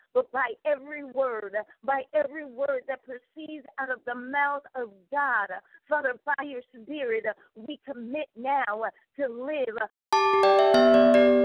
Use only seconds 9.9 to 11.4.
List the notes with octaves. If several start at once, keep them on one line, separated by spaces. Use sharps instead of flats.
G4 A5 D6
G4
D5 G5
G4 E5
B3 E5
B3 D5
G4 D5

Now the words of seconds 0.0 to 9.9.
but by every word, by every word that proceeds out of the mouth of God. Father, by your Spirit, we commit now to live